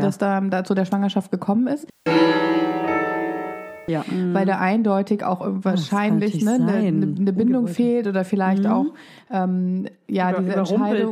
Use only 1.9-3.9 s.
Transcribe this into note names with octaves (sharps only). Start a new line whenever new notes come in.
E2 F#3 G3 D#4 E4 B4 A5
A4 D#5